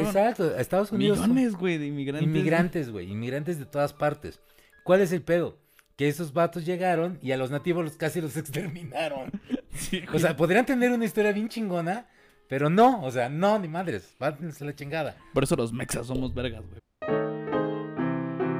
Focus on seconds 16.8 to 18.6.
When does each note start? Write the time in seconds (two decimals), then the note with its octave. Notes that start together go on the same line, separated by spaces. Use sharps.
17.02 D#5
17.08 D#3 A3 D#4 A4 C#5
17.47 A4
17.52 D#3 A3 D#4 G#4 C5
17.97 C3 E3 C4
18.40 C3 E3 C4 F#4